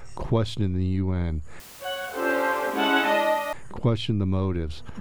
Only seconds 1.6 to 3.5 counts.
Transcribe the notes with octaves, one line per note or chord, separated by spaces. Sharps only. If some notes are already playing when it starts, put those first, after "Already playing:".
C#5 F#5
C#4 D4 F4 G4 A4 C5
G#3 C#4 E4 F#5 A5
D4 D#5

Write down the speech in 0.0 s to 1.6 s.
question the UN,